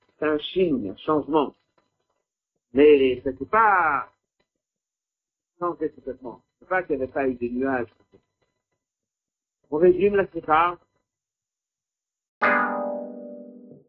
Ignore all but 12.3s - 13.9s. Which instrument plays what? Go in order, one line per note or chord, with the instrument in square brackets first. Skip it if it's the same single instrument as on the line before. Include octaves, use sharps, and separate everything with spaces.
[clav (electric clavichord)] G3 G#3 A#3 B3 D4 G#4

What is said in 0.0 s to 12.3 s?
c'est un chine, un changement. Mais ce n'est pas changé complètement. C'est pas qu'il n'y avait pas eu de nuages. On résume la séquence.